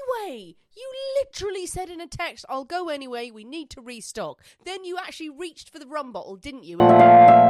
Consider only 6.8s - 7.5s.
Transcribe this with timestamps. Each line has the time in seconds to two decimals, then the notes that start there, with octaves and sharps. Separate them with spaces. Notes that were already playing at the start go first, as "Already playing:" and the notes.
Already playing: A#2 F3 A3 F#5
6.89 E5
6.99 F5
7.28 E5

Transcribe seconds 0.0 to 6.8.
anyway. You literally said in a text, "I'll go anyway. We need to restock." Then you actually reached for the rum bottle, didn't you?